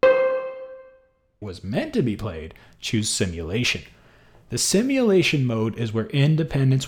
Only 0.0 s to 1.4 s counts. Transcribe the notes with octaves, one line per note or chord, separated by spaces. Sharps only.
C5